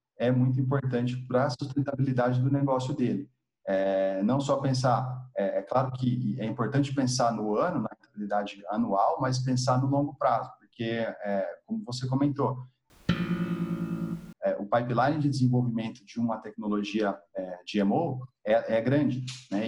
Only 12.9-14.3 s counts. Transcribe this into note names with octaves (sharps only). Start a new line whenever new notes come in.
A1 F3 F#3